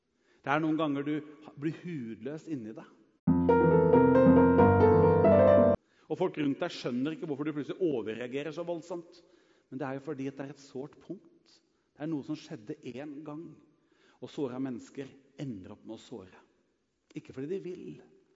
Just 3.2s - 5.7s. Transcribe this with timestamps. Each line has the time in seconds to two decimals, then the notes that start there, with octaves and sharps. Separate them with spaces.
3.27 F2
3.49 A#4
3.60 E3
3.71 A4
3.93 C3 A#4
4.15 C5
4.26 F2
4.36 A#4
4.58 G1 A#4
4.80 A4
4.91 E3
5.03 A#4
5.24 G2 E5
5.32 D5
5.39 C5
5.47 D5
5.57 A#3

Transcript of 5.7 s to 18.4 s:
Og folk rundt deg skjønner ikke hvorfor du plutselig overreagerer så voldsomt. Men det er jo fordi det er et sårt punkt. Det er noe som skjedde én gang. Og såra mennesker ender opp med å såre. Ikke fordi de vil,